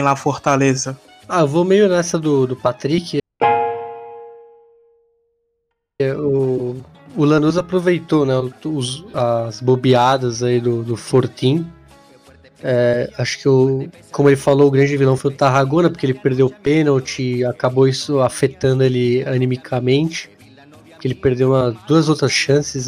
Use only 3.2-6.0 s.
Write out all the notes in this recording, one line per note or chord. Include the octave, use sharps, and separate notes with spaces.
A#4 F5 G#5 C6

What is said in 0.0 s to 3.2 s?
La Fortaleza? Ah, vou meio nessa do, do Patrick.